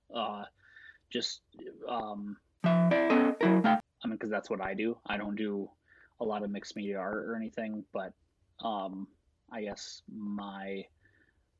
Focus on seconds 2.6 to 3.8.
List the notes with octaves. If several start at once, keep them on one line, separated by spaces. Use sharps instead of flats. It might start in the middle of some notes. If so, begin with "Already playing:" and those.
F3 E5
E4 D5
B3 C#4 A4 D#5
F#3 E4 A#4
A3 F5 G5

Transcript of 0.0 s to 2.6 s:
Uh, just um,